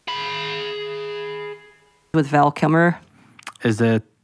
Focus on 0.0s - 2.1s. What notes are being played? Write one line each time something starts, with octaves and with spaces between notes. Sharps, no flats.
G#4 B5